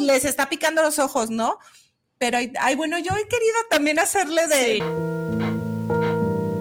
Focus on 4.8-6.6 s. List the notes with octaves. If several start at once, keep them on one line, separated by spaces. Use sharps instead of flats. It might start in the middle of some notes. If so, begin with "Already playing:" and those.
Already playing: E3 A#4
E3
A2
A2
E3 A#4
G2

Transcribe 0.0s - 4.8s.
les está picando los ojos, ¿no? Pero, ay, bueno, yo he querido también hacerle de, Sí.